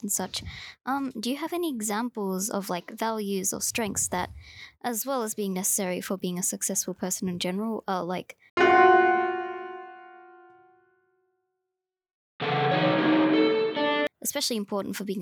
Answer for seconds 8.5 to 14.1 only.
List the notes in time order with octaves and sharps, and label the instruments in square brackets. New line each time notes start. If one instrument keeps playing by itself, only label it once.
[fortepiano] F4 F#4
[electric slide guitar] C#3 E3 A4 F#5
F#3 D#4 C#5
A3 D#4 G4
A4
D4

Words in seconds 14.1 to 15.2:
especially important for being